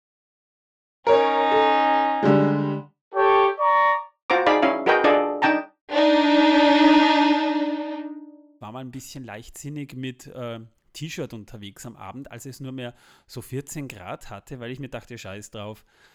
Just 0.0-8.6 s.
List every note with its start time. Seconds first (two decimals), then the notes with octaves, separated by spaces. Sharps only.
1.07 C#4 D#4 A#4 C#5
1.51 A4
2.23 D3 G3 G#3
3.13 G4 A4 C#5
3.59 D5 A#5 C#6
4.30 F4 F#4 C5 A#5 D6
4.46 D#4 G#4 D5 F5 B5
4.62 C#4 E4 F5
4.86 F#4 G#4 A#4 B4 D#5 G5
5.04 D4 F4 G#4 A4 D5 D#5
5.42 D4 D#4 G5 A5 A#5
5.92 D4 D#4